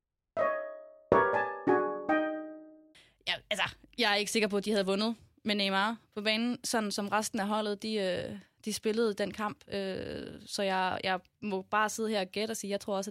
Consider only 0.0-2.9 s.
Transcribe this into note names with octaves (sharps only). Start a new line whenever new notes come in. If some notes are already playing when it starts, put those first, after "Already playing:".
C#5 D#5 E5
G4 A#4 B4 C#5 D5 E5
D5 G#5 A5
D4 F#4 G#4 G#5
D#4 D#5 G5